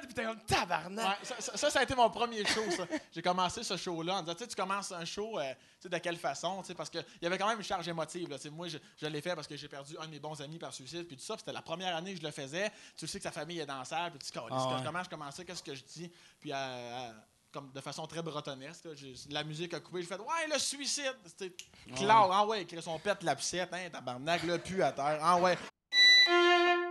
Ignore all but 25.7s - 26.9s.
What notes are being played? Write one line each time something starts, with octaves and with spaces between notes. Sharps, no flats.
B6
F4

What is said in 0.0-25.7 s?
Puis t'es comme tabarnak. Ouais, ça, ça- ça, ça a été mon premier show, ça. J'ai commencé ce show-là en disant, tu sais, tu commences un show, euh, tu sais, de quelle façon, tu sais, parce qu'il y avait quand même une charge émotive, là. Sais, moi, je, je l'ai fait parce que j'ai perdu un de mes bons amis par suicide, puis tout ça, c'était la première année que je le faisais. Tu sais que sa famille est dans la salle, puis tu Calisse, Ah ouais. comment je commençais, qu'est-ce que je dis, puis euh, euh, comme de façon très bretonnesque, là, la musique a coupé, j'ai fait, ouais, le suicide! C'était Cloud, ah ouais, on pète la poussette, hein, tabarnak, là, pu à terre, ah ouais,